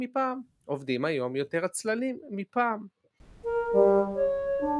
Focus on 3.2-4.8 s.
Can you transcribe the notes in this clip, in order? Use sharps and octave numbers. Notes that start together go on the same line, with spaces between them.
A#4
G3
C#5
D4